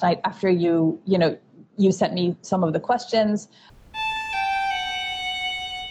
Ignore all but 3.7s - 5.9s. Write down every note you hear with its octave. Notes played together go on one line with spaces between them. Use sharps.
A5
G5
F#5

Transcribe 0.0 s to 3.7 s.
night after you you know you sent me some of the questions.